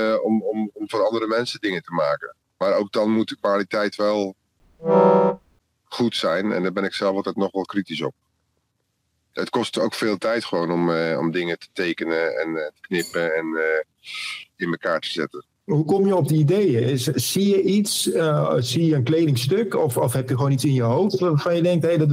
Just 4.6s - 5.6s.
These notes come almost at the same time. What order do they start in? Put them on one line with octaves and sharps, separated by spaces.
E3 G3 F#3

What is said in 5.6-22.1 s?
goed zijn. En daar ben ik zelf altijd nog wel kritisch op. Het kost ook veel tijd gewoon om, eh, om dingen te tekenen en eh, te knippen en eh, in elkaar te zetten. Hoe kom je op die ideeën? Is, zie je iets? zie je een kledingstuk? Of, of heb je gewoon iets in je hoofd waarvan je denkt, hé, hey, dat